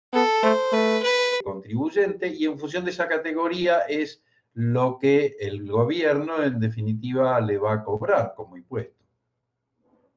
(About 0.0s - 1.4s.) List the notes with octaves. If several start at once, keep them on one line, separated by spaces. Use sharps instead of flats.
B3 A4
A3 C5
A3 B4
B4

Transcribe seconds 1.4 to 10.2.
contribuyente y en función de esa categoría es lo que el gobierno en definitiva le va a cobrar como impuesto.